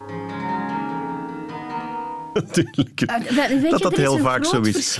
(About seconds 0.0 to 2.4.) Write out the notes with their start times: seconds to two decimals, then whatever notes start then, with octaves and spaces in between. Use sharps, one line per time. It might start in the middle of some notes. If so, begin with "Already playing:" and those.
Already playing: G#2 C#4 D#4
0.09 F3
0.29 C#3 G#3
0.40 F#3
0.49 C#3 G#3
0.69 D#3 A#3
0.89 F2
1.09 D#3
1.28 D#3
1.49 D#3 B3
1.69 D#3 A#3
1.80 B3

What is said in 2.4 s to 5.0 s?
natuurlijk. Uh, dat dat heel vaak zo is.